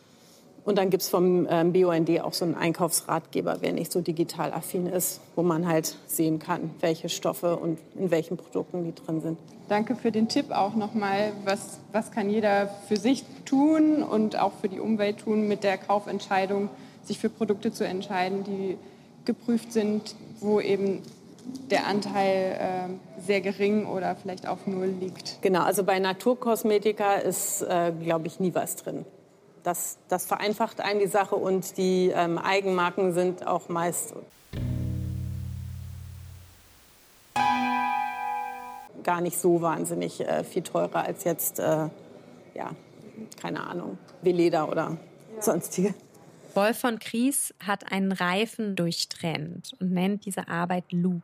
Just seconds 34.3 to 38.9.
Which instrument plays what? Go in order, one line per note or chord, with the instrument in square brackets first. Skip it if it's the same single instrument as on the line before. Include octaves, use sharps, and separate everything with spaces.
[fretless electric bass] F1 B1
[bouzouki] B3 [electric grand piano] G5 G#5